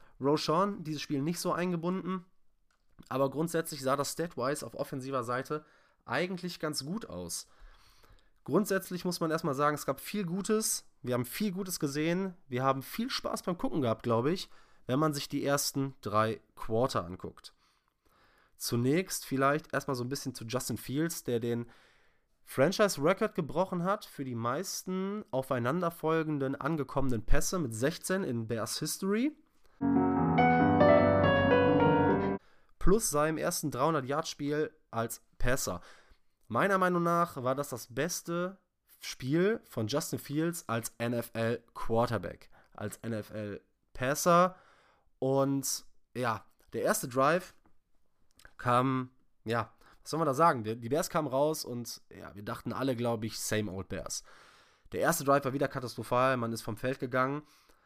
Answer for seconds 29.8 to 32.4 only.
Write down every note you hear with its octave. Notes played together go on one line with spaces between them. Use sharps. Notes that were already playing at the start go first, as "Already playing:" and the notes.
Already playing: F#2 C#3 A#3
F#3
E2
B3 F#5
G2
F#3 D5
E5
G1 D5
F#1 C#5
F#2
B4
D3
A#4
F#1
G3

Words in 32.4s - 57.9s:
plus seinem ersten 300-Yard-Spiel als Passer. Meiner Meinung nach war das das beste Spiel von Justin Fields als NFL Quarterback, als NFL Passer. Und ja, der erste Drive kam, ja, was soll man da sagen? Die Bears kamen raus und ja, wir dachten alle, glaube ich, same old Bears. Der erste Drive war wieder katastrophal, man ist vom Feld gegangen,